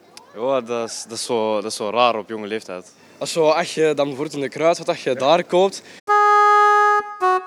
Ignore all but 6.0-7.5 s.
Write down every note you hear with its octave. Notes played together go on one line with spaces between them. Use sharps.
G#4
F#4